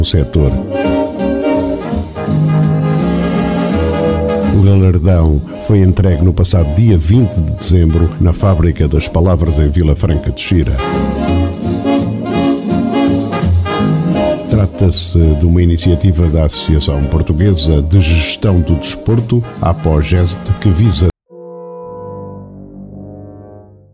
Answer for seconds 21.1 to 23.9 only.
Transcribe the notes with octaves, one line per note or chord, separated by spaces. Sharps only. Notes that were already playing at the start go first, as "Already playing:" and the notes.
F3 A4 B4
G1
D2 G#2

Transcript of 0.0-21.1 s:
setor. O galardão foi entregue no passado dia 20 de dezembro na Fábrica das Palavras em Vila Franca de Xira. Trata-se de uma iniciativa da Associação Portuguesa de Gestão do Desporto, a APOGEST, que visa